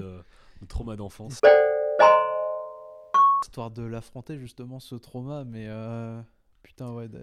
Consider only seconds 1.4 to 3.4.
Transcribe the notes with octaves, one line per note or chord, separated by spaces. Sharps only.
A4 C5 D5 F#5 G5
C5 D#5 G#5 A#5 C6
C#6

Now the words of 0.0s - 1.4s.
de- notre trauma d'enfance.